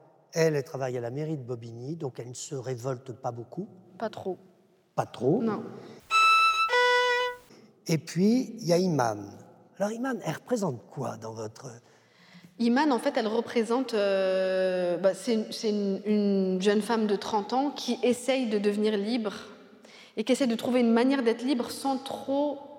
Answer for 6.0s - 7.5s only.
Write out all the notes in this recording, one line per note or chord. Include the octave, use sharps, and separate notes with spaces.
E6
B4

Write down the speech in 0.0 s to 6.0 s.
Elle, elle travaille à la mairie de Bobigny, donc elle ne se révolte pas beaucoup. Pas trop. Pas trop. Non.